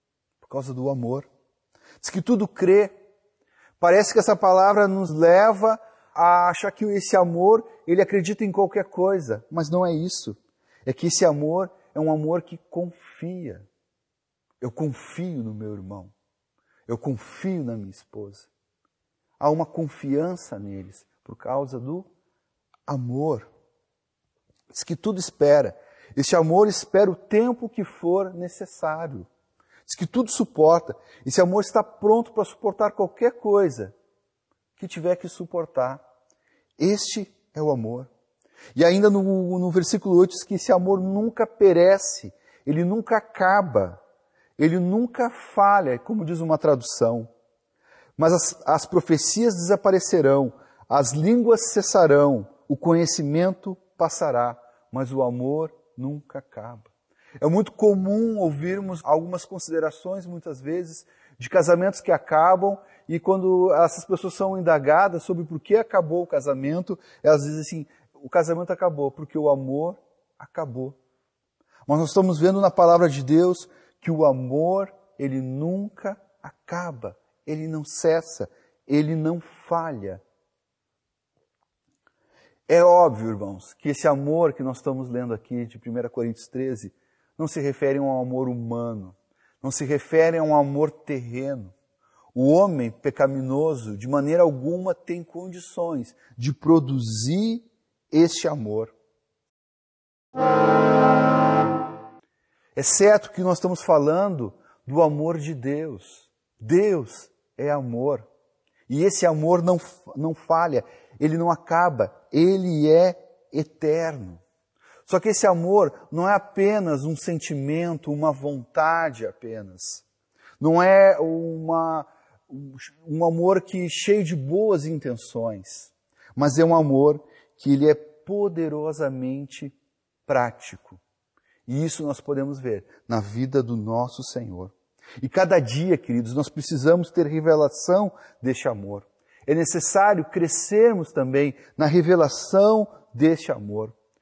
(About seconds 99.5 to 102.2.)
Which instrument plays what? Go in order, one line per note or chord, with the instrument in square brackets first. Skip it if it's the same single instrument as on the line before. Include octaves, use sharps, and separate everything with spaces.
[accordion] A2 D#3 C4